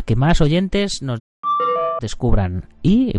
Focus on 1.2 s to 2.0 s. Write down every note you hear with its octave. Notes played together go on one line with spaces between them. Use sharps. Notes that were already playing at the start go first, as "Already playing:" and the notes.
D6
B4
E5